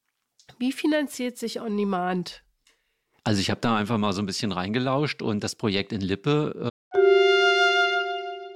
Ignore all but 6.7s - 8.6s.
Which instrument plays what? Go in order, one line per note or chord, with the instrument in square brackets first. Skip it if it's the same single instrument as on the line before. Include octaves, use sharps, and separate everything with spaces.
[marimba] F#4 G4 [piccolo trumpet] F5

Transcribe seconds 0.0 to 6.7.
Wie finanziert sich On Demand? Also ich habe da einfach mal so ein bisschen reingelauscht und das Projekt in Lippe